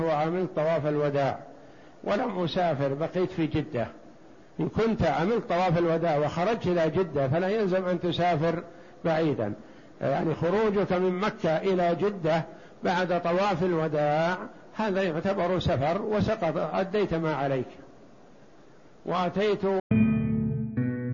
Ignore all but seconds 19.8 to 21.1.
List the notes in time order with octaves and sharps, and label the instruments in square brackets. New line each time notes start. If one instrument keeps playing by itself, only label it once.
[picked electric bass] D1 B2 A3
B2